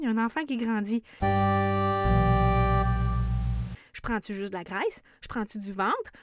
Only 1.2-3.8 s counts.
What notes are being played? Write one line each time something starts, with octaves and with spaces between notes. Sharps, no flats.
G2 G4 D5 G5
A#1 B2 E3 F#3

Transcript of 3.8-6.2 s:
Je prends-tu juste de la graisse? Je prends-tu du ventre?